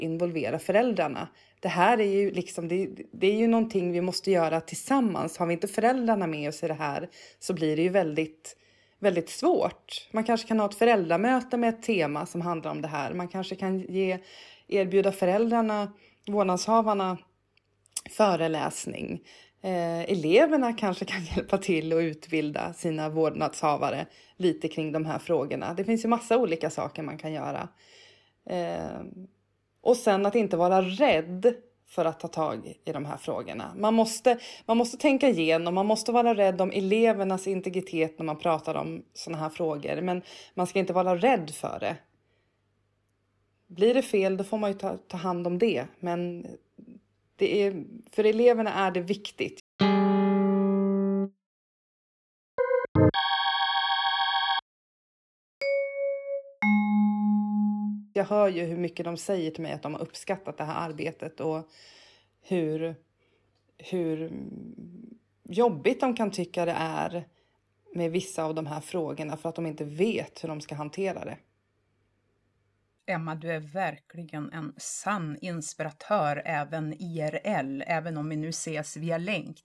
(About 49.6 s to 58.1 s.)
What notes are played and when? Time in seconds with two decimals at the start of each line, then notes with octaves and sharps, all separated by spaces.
49.81 G3 G#4
52.58 B4 C5
52.95 G2 B2 D#3 D#4 A4 C5
53.14 G5 A#5 C#6 G#6
55.61 C#5
56.62 G#3